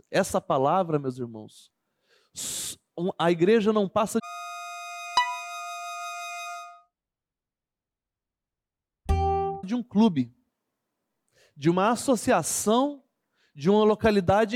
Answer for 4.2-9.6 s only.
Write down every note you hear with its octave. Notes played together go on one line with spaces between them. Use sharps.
F5 D#6
B5
E2 G4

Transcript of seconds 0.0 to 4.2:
essa palavra, meus irmãos, a igreja não passa